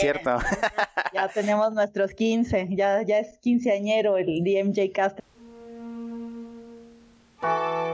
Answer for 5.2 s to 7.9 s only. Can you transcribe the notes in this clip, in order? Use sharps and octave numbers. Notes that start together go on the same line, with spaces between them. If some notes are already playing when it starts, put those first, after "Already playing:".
A#3
E3 F#4 A4 D6